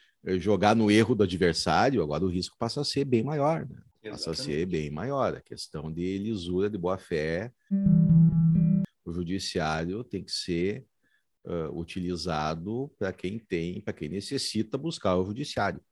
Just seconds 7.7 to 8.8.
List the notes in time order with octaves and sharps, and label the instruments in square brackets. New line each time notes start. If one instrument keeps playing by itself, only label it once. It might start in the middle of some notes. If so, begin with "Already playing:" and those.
Already playing: [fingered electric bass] G3
E3
E3
E3
G3